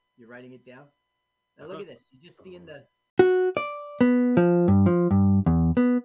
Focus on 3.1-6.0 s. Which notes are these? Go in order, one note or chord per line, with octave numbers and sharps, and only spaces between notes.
F#4
D5
B3
F3
G2
F3
G2
E2
B3